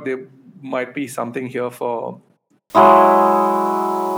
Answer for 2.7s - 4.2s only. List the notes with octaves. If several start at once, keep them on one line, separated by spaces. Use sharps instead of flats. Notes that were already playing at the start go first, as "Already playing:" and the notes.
F#3 G#3 E4 D#5